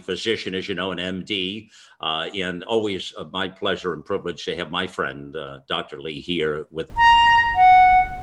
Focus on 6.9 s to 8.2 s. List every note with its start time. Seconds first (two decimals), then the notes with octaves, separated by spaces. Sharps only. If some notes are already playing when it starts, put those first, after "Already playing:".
6.97 A#5
7.55 F#5